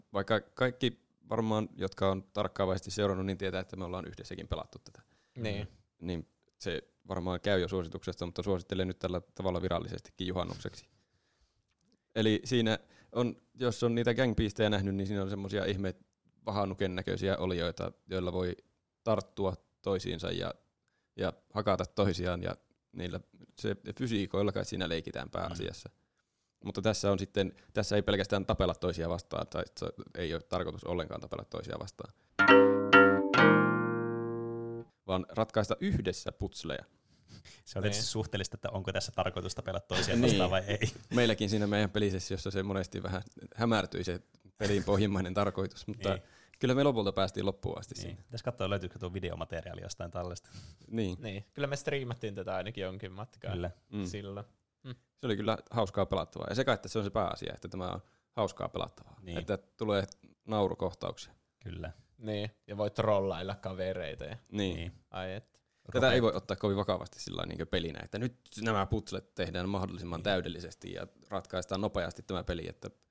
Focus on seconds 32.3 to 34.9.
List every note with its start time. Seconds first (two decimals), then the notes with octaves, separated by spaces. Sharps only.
32.39 G2
32.48 G#2 C#4 G4 B4
32.93 G2 C#4 G4 B4
33.34 B2
33.37 A#2 E3 G#3 D#4 A#4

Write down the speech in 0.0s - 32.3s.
Vaikka kaikki varmaan, jotka on tarkkaavaisesti seurannut, niin tietää, että me ollaan yhdessäkin pelattu tätä. Niin. Niin se varmaan käy jo suosituksesta, mutta suosittelen nyt tällä tavalla virallisestikin juhannukseksi. Eli siinä on, jos on niitä gangbeastejä nähnyt, niin siinä on semmoisia ihme vahanuken näköisiä olioita, joilla voi tarttua toisiinsa ja, ja hakata toisiaan ja niillä se fysiikoilla kai siinä leikitään pääasiassa. Mm. Mutta tässä on sitten, tässä ei pelkästään tapella toisia vastaan, tai se ei ole tarkoitus ollenkaan tapella toisia vastaan,